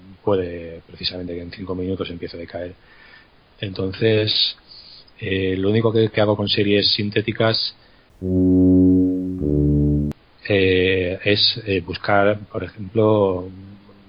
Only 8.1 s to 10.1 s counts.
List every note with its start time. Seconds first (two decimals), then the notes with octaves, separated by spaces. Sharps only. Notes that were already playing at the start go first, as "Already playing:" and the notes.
8.22 F#2
9.41 D2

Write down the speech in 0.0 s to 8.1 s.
puede precisamente que en cinco minutos empiece a decaer. Entonces, eh, lo único que, hago con series sintéticas